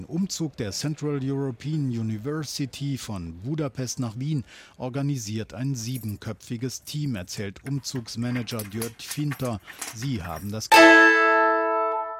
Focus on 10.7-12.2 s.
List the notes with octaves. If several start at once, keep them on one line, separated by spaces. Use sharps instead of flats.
E4 A4 A5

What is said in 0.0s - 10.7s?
Umzug der Central European University von Budapest nach Wien organisiert ein siebenköpfiges Team, erzählt Umzugsmanager György Finter. Sie haben das